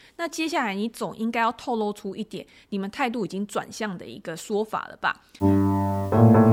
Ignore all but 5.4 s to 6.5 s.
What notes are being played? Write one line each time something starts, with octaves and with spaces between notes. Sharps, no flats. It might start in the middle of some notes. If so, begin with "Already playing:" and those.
Already playing: G2
A2
A#2
A2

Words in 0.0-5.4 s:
那接下来你总应该要透露出一点，你们态度已经转向的一个说法了吧？